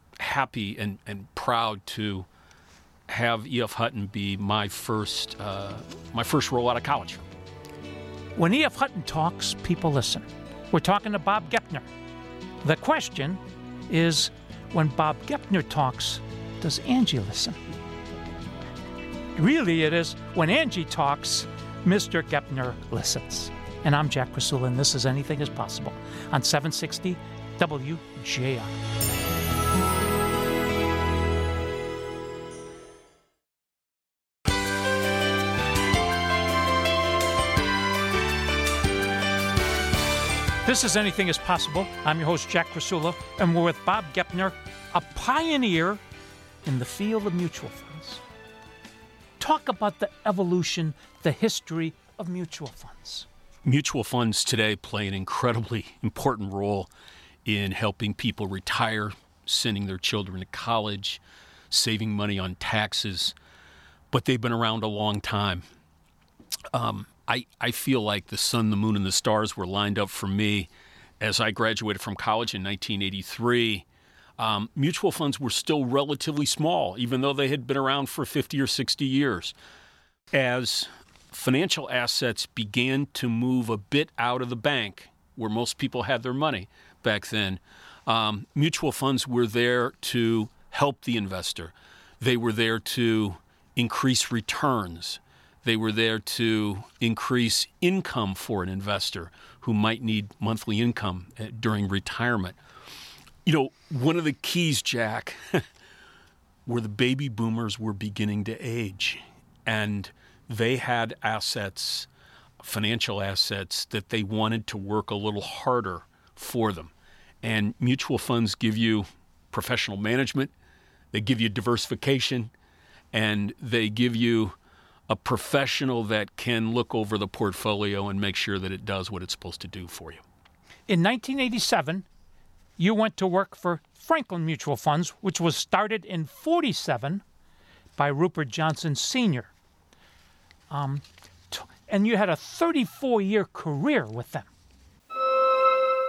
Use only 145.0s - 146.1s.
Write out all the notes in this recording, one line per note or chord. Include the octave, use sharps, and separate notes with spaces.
C5 E6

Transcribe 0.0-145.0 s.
happy and, and proud to have E.F. Hutton be my first uh, my first role out of college. When E.F. Hutton talks, people listen. We're talking to Bob Gepner. The question is when Bob Gepner talks, does Angie listen? Really, it is when Angie talks, Mr. Gepner listens. And I'm Jack Krasula, and this is Anything is Possible on 760 WJR. This is Anything is Possible. I'm your host, Jack Krasula, and we're with Bob Gepner, a pioneer in the field of mutual funds. Talk about the evolution, the history of mutual funds. Mutual funds today play an incredibly important role in helping people retire, sending their children to college, saving money on taxes, but they've been around a long time. Um, I, I feel like the sun, the moon, and the stars were lined up for me as I graduated from college in 1983. Um, mutual funds were still relatively small, even though they had been around for 50 or 60 years. As financial assets began to move a bit out of the bank, where most people had their money back then, um, mutual funds were there to help the investor. They were there to increase returns. They were there to increase income for an investor who might need monthly income uh, during retirement. You know, one of the keys, Jack, were the baby boomers were beginning to age and they had assets, financial assets, that they wanted to work a little harder for them. And mutual funds give you professional management, they give you diversification, and they give you a professional that can look over the portfolio and make sure that it does what it's supposed to do for you. In 1987, you went to work for Franklin Mutual Funds, which was started in 47 by Rupert Johnson Sr. Um, t- And you had a 34 year career with them.